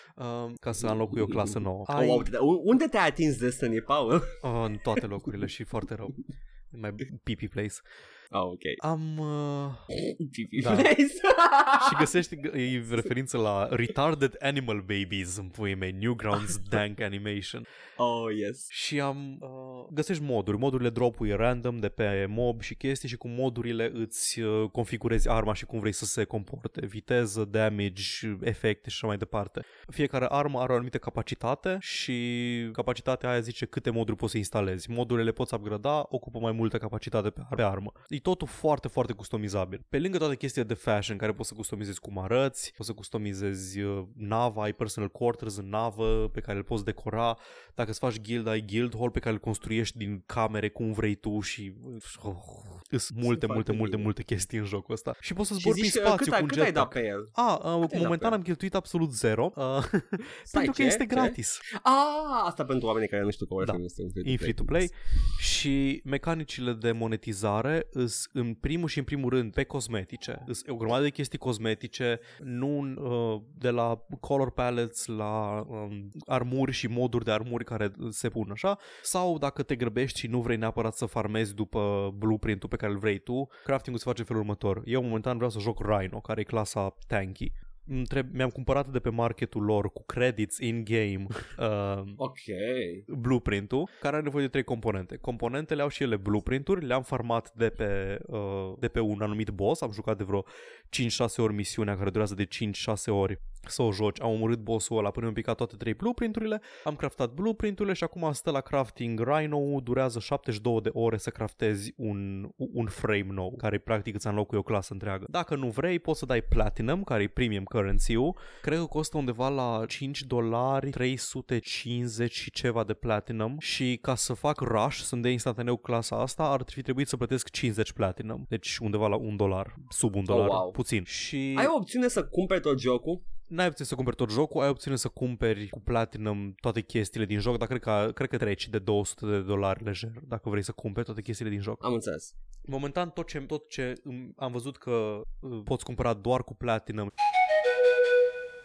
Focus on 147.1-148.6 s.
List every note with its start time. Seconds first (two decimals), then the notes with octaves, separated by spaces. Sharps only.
147.18 G#5
147.33 F#5
147.48 D#5
147.64 B4
147.84 B4
148.04 B4